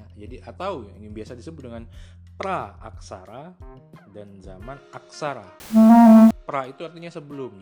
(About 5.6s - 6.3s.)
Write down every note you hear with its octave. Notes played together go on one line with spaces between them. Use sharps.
A3
A#3
A3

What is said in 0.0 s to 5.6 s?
Jadi atau yang biasa disebut dengan pra aksara dan zaman aksara.